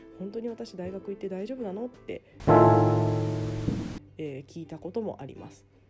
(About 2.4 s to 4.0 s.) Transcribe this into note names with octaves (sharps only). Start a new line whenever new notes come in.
A2 D#3 F4 A4 E5 G#5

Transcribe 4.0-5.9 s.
えー、聞いたこともあります。